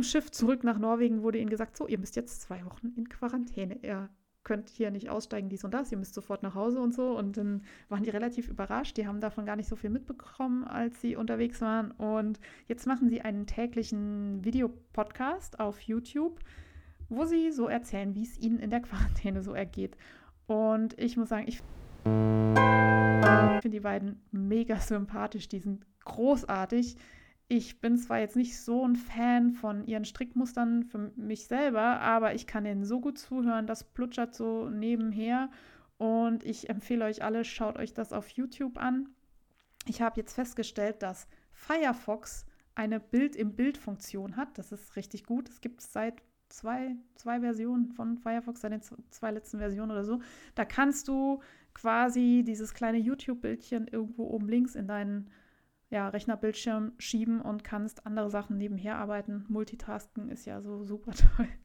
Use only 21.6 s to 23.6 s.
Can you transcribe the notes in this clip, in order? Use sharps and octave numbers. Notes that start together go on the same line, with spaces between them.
A2
B4 C5 G5
G#3 G4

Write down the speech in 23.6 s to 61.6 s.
finde die beiden mega sympathisch. Die sind großartig. Ich bin zwar jetzt nicht so ein Fan von ihren Strickmustern für mich selber, aber ich kann ihnen so gut zuhören, das plutschert so nebenher. Und ich empfehle euch alle, schaut euch das auf YouTube an. Ich habe jetzt festgestellt, dass Firefox eine Bild-im-Bild-Funktion hat. Das ist richtig gut. Es gibt es seit zwei, zwei Versionen von Firefox, seit den zwei letzten Versionen oder so. Da kannst du quasi dieses kleine YouTube-Bildchen irgendwo oben links in deinen ja, Rechnerbildschirm schieben und kannst andere Sachen nebenher arbeiten. Multitasken ist ja so super toll.